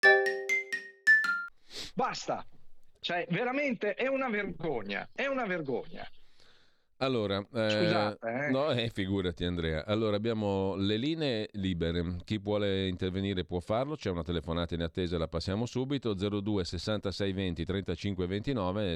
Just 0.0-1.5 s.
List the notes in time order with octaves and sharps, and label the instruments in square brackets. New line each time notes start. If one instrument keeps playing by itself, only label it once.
[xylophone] G4 C5 D#5 G5 A6
A#6
C7
A#6
A6
F6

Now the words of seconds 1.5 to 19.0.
Basta. Cioè, veramente è una vergogna, è una vergogna. Allora, eh, Scusate, eh. no, eh, figurati Andrea. Allora, abbiamo le linee libere. Chi vuole intervenire può farlo. C'è una telefonata in attesa, la passiamo subito. 02 66 20 35 29.